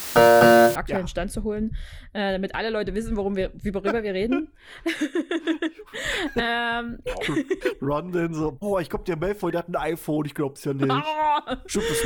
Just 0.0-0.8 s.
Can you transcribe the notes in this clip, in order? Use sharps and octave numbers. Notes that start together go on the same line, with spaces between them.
A#2
A#2